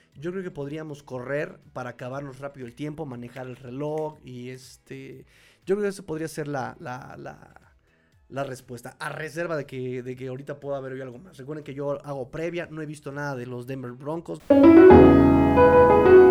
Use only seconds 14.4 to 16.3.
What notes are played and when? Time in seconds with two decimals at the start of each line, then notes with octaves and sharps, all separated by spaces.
14.50 C#4
14.63 E4
14.76 F#4
14.90 E1 E2 C#3 F#3 G#4
15.57 B4
15.73 B4
15.90 G#4
16.05 F#4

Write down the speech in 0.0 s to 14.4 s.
Yo creo que podríamos correr para acabarnos rápido el tiempo, manejar el reloj. Y este. Yo creo que eso podría ser la, la, respuesta. A reserva de que, de que ahorita pueda haber algo más. Recuerden que yo hago previa. No he visto nada de los Denver Broncos.